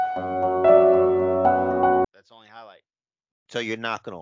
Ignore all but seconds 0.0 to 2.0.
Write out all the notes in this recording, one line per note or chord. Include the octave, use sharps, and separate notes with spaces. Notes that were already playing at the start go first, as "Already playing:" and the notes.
Already playing: F#5
F#2
F#3
E5
F#3 D5
F#2
F#2
B3 F#5
F#4
F#5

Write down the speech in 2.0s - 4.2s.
that's only highlight. so you're not going to